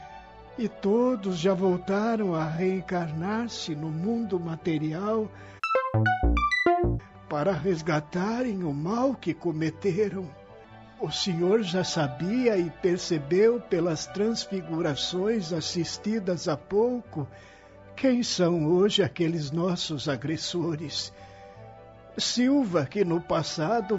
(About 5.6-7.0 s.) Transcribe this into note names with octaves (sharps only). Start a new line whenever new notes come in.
E6
C5
A2
F#5
A#1
D6
B6
F4
A#1